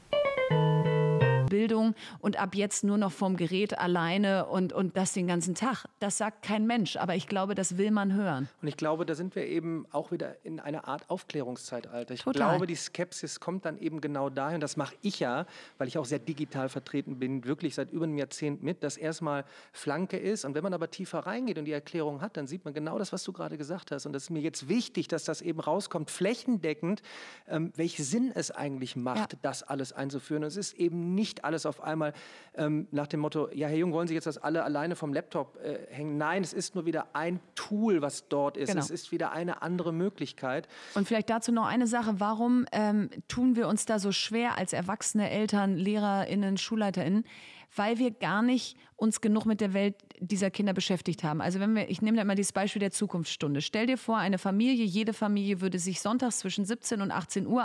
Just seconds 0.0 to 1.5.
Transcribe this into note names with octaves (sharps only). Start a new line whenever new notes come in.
D5
C#5
C5
D#3 A4 B4
D#3 A4 B4
C3 A#4 C5